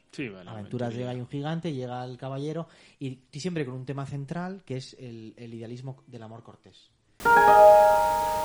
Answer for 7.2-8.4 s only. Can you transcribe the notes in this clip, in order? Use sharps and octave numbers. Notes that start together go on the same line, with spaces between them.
A#4
G#5
D#5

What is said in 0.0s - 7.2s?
Sí, vale. aventuras aventuría. llega hay un gigante, llega el caballero, y, y siempre con un tema central que es el, el idealismo del amor cortés.